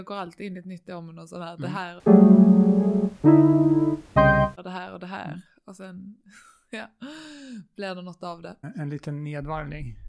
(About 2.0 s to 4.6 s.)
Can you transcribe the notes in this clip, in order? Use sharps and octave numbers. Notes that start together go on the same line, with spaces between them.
F#3 G3 A3 G#4
D3 D#4 E4
C2 C#3 D#5 G5 C6 G6